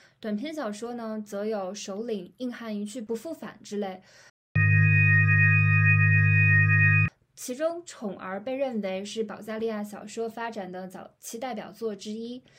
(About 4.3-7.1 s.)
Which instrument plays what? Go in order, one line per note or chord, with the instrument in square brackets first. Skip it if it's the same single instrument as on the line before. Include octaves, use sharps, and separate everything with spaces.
[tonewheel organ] G#2 D#3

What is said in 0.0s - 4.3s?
短篇小说呢，则有《首领》《硬汉一去不复返》之类。